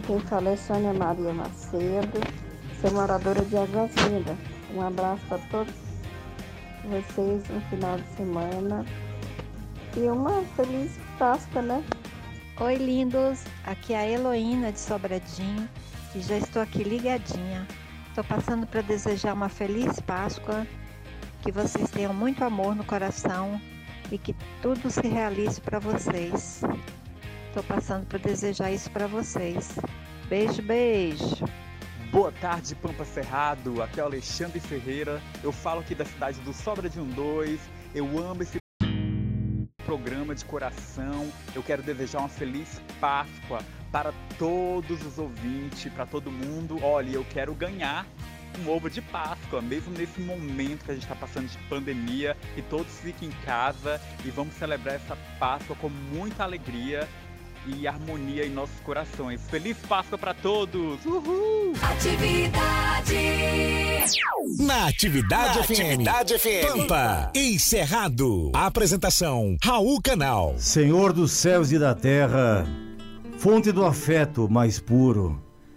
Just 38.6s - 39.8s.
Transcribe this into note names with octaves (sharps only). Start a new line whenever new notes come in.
B1 G#2 B2 D#3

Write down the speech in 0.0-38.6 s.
quem fala é Sônia Maria Macedo, sou moradora de Águas Lindas. Um abraço para todos vocês no final de semana e uma feliz Páscoa, né? Oi, lindos. Aqui é a Heloína de Sobradinho e já estou aqui ligadinha. Estou passando para desejar uma feliz Páscoa, que vocês tenham muito amor no coração e que tudo se realize para vocês. Estou passando para desejar isso para vocês. Beijo, beijo. Boa tarde, Pampa Cerrado. Aqui é o Alexandre Ferreira. Eu falo aqui da cidade do Sobra de um 2. Eu amo esse